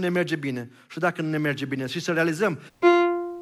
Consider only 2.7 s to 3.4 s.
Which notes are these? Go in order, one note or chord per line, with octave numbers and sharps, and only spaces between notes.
F4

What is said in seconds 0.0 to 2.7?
ne merge bine, și dacă nu ne merge bine, și să realizăm